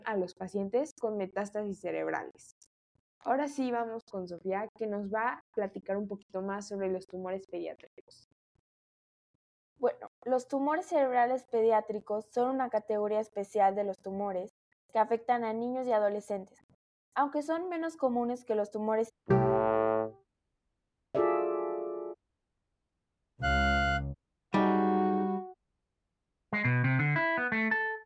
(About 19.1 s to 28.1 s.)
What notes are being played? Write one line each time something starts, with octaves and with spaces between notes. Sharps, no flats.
C2 A2 G4
F4 F#4 G#4 A4 D5 E5
C#2 F5 F#6
F#2 G3 D#4 F#4 G#4
G#3
B2
C3
D3
E4
B3
A3
A4